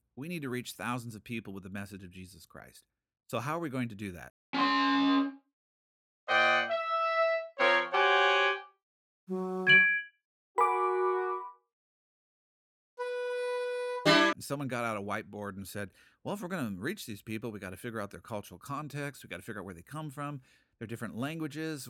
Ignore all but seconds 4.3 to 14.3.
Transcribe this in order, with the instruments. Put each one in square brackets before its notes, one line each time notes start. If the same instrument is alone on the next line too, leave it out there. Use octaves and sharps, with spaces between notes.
[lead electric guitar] C#4 C6
[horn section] A#2 C5 D5 D#5 F#5 G5
E5
F3 C4 A#4 C#5
F#4 G4 C5 C#5 F#5 G#5
[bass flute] F#3
[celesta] G#6 D7 F#7
[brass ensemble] F#4 [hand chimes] A#4 G#5 [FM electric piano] B5 D6
[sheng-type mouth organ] B4
[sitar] G3 D4 E4